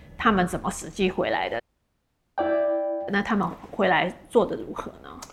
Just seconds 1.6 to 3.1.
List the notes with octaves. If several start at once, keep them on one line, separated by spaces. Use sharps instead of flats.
E4 D5 G5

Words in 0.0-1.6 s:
他们怎么实际回来的？